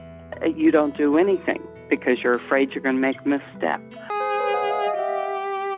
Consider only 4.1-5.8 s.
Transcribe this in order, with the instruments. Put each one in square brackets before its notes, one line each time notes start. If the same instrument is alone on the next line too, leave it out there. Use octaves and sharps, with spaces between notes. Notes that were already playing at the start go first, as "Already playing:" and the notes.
Already playing: [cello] G#4
[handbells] C5
B4 C#5
E5 F#5
D#5 F5
D#5 F5
[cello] G4 [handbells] E5 F#5